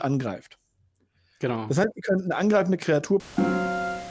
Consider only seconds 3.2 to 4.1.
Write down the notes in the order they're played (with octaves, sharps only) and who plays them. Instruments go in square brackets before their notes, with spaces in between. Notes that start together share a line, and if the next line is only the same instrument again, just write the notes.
[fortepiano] F#3 C4 [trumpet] F5